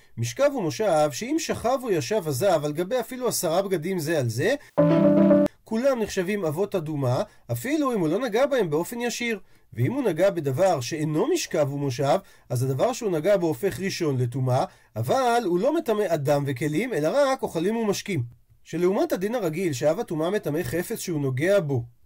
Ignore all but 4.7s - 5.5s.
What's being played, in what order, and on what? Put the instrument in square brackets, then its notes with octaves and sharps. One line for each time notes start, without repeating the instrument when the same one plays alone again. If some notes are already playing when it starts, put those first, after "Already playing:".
[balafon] E3 [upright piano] D4
[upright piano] E4
[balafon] G3
[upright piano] D4
[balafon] G3 [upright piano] E4
[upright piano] D4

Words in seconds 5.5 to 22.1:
כולם נחשבים אבות אדומה, אפילו אם הוא לא נגע בהם באופן ישיר. ואם הוא נגע בדבר שאינו משכב ומושב, אז הדבר שהוא נגע בו הופך ראשון לטומאה, אבל הוא לא מטמא אדם וכלים, אלא רק אוכלים ומשקים. שלעומת הדין הרגיל, שאב הטומאה מטמא חפץ שהוא נוגע בו,